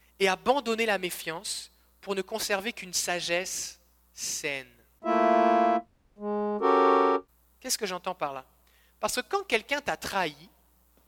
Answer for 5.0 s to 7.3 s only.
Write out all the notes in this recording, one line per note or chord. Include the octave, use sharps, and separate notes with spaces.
A3 A#3 E4 F4 E5
G#3
C#4 F#4 G4 A4 A#4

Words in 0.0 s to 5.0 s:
et abandonner la méfiance pour ne conserver qu'une sagesse saine.